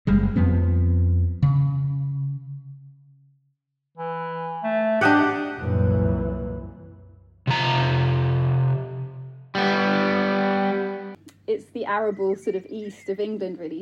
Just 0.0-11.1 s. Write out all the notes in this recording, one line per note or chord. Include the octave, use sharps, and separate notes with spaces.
F#1 G3 G#3
F2 F3 B3 C4
C#3
E3
A3
D4 G4 D#5 F#5
C2 F#2 A#2 E3
C3 F3 A#5
G3 B3